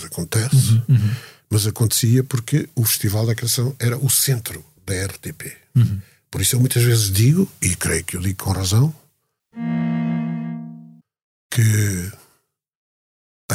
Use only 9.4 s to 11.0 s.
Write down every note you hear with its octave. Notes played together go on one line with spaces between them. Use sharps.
E3 A#3